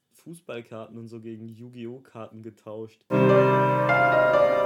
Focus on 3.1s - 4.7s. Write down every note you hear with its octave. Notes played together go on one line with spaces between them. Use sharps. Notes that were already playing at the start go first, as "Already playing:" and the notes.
Already playing: C3 D#3 G3 C5
D5
F5
D#5
D5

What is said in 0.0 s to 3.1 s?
Fußballkarten und so gegen Yu-Gi-Oh! Karten getauscht.